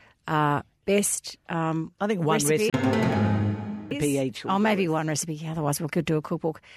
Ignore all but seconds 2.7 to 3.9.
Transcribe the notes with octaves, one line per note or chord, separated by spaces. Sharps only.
C3
A2
A3
F2
G#2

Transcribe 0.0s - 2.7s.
uh, best. Um, I think one recipes.